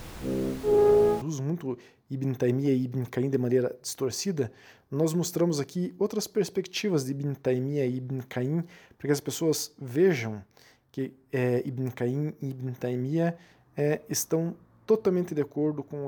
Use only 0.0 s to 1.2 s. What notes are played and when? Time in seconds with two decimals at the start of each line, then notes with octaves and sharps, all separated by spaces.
0.20 C2
0.64 A1 E3 G#4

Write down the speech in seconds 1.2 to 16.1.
usam muito Ibn Taymiyyah e Ibn Qayyim de maneira distorcida, nós mostramos aqui outras perspectivas de Ibn Taymiyyah e Ibn Qayyim, para que as pessoas vejam que é, Ibn Qayyim e Ibn Taymiyyah é, estão totalmente de acordo com